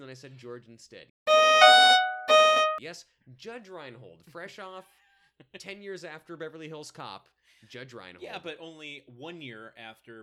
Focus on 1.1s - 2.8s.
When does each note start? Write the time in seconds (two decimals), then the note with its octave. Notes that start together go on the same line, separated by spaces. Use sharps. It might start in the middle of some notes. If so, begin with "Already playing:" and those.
1.28 D#5
1.61 F#5
2.28 D#5